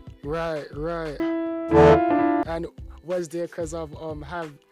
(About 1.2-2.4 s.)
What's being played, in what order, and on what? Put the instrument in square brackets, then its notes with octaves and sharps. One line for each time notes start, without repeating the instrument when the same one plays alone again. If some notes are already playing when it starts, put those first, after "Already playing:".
Already playing: [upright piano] E4
[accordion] E2 D3 A3 [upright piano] E4
[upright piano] F4
D4
E4